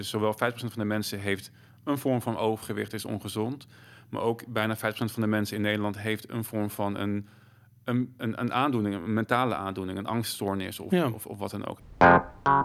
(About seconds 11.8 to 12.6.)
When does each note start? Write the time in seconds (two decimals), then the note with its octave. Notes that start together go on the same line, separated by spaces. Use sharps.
12.01 F2 C3 F3 G#3
12.46 C#3 F#3